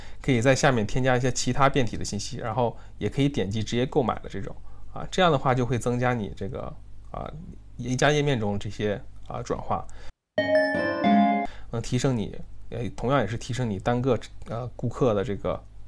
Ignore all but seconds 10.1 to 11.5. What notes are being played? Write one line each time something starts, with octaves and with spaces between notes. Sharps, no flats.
C#4 D#5
A6
D4 E4 C5
G#3 C#4 F5